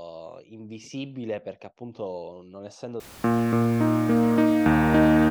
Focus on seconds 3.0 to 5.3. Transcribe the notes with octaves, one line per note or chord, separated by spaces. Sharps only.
A#2
A#2
D#4
A#3
D#4
D#2
D#4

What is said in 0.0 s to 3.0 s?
eh, invisibile perché appunto non essendo